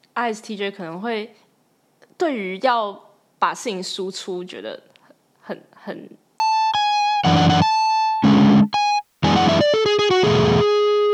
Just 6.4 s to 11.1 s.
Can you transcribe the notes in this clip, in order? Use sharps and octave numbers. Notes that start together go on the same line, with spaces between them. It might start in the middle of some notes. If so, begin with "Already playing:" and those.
Already playing: A5
G#5
F#2 E3 D4 F#5
F#5
F#5
A5
D3 G#3 C#4
G#5
F#2 E3 G#3 B3 D4 G#5
F#5
E5
D5
A4
G#4
G#4
F#4
E2 B2 A3 G#4